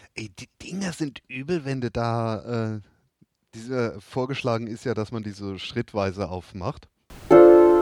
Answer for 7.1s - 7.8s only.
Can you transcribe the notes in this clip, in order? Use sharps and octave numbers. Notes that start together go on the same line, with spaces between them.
D4 F4 A4 C5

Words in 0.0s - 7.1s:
Ey, die Dinger sind übel, wenn du da. Äh, diese, vorgeschlagen ist ja, dass man die so schrittweise aufmacht,